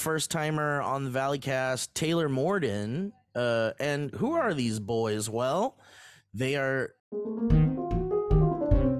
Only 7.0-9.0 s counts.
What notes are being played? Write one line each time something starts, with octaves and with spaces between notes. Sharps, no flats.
G#3
A3
A#3
D#3 B3
C4
F4
E3 F#4
G#4
D#3 G4
F4
E4
D4
C3 C#4
C4